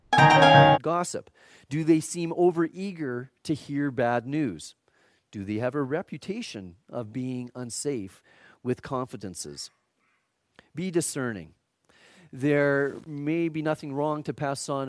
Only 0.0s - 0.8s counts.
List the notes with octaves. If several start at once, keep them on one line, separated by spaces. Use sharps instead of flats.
G#5
D#3 G5 A#5
G5 A#5
C#4
F5 G#5
D#3